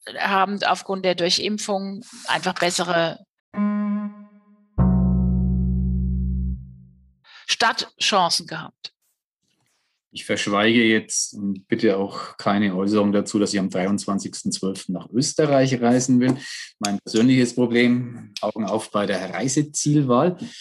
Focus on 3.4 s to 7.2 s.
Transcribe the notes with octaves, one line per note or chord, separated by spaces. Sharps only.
G#3
C2 C3 F#3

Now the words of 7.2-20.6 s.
Startchancen gehabt. Ich verschweige jetzt und bitte auch keine Äußerung dazu, dass ich am 23.12. nach Österreich reisen will. Mein persönliches Problem, Augen auf bei der Reisezielwahl.